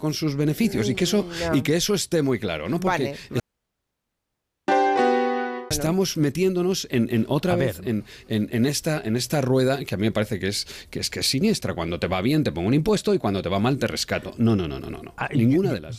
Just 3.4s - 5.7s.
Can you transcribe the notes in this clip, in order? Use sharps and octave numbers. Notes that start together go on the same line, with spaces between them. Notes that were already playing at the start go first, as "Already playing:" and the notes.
D4 G4 C5
B3 F#4 B4